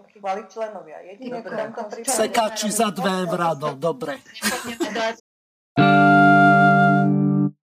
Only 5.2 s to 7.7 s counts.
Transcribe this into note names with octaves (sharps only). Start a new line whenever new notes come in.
D3 G3 D4 F5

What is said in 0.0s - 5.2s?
schváliť členovia. Jedine, Sekáči za dve eurá, no, dobre. Do